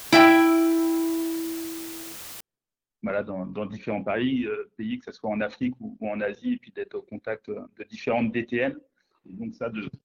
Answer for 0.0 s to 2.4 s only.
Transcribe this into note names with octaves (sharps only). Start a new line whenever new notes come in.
E4 E5 G5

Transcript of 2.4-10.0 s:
voilà, dans, dans, différents pays, pays, que ce soit en Afrique ou, ou en Asie, et puis d'être au contact de différentes DTN. Et donc ça, de,